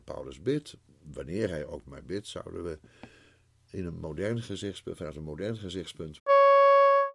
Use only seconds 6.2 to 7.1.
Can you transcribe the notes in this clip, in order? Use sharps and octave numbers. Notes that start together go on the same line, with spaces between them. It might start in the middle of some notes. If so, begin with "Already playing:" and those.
C#5